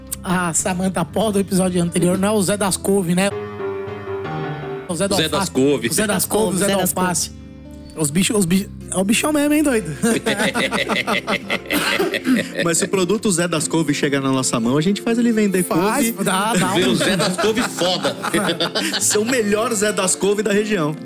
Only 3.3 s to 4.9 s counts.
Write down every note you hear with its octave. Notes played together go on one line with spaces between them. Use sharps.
G#2 G#3
G2 G3
G#2 G#3
G2 G3
D#2 D#3
C3
D2 D3
C2 C3